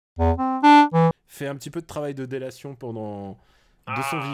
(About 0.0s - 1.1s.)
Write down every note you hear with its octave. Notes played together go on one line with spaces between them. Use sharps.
E2
C4
D4
E3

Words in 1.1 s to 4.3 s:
fait un petit peu de travail de délation pendant de son Ah.